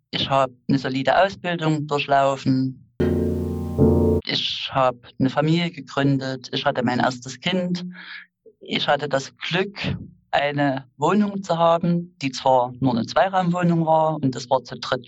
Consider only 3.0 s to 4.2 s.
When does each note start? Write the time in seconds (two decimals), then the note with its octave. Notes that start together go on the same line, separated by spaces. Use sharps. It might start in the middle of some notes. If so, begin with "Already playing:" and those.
Already playing: F2 D3 F#3 A#3
3.78 F2 D3 F#3 A#3